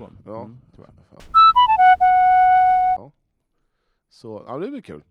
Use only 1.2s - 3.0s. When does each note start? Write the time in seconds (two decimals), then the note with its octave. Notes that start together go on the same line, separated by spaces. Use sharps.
1.35 E6
1.56 B5
1.68 A5
1.78 F#5
2.01 F#5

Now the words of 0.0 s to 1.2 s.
Djurgården. Ja, Mm, tror jag.